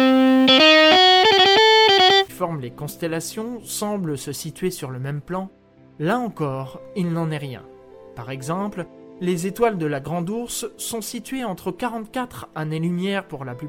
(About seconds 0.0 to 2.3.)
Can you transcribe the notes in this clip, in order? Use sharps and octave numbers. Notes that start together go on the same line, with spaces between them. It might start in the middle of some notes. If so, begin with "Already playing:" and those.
Already playing: C4
C4
D#4
F#4
A4
G4
F#4
G4
A4
G4
F#4
G4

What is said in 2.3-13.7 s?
forment les constellations semblent se situer sur le même plan, là encore, il n'en est rien. Par exemple, les étoiles de la Grande Ourse sont situées entre 44 années-lumière pour la plus